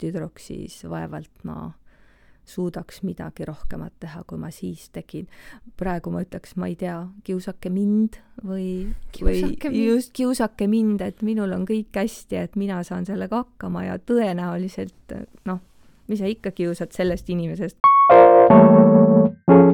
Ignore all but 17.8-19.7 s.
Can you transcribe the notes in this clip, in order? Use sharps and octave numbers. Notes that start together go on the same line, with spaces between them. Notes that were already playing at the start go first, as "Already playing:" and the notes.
C#6
F4 A#4 C5 D5 F5
E3 G3 A3 A#3 A4 C#5
F3 C#4 G#4 A4